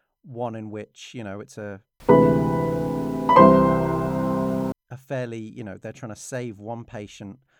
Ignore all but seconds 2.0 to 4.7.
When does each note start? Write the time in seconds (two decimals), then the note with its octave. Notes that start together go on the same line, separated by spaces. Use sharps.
2.08 D2 C3 E3 G#3 B4 B5
3.29 B5
3.36 C2 C3 E3 C5 C6